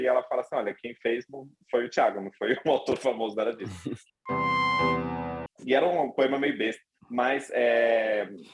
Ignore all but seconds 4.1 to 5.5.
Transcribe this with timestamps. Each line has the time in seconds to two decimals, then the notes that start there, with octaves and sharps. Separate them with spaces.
4.28 E2 C3 G3 B3 C6
4.79 E2 C3 G3 B3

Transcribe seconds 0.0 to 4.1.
E ela fala assim: olha, quem fez foi o Tiago, não foi um autor famoso da disso.